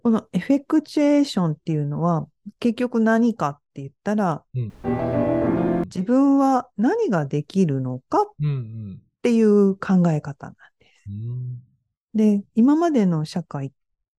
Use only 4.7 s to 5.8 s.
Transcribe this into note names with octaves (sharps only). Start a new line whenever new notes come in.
E2 B2 G4
E4
E2 B2 D4
E4
D2 C3 F3 E4
F4